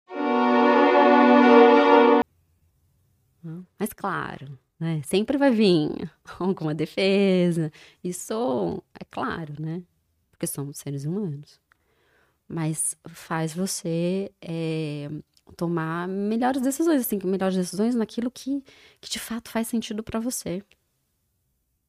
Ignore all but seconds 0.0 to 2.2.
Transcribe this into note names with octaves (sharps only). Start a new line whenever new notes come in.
B3 D4 F#4 A#4
A#4
A#4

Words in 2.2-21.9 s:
Mas claro, né? Sempre vai vir alguma defesa. Isso é claro, né? Porque somos seres humanos. Mas faz você é, tomar melhores decisões, assim, melhores decisões naquilo que, que de fato faz sentido para você.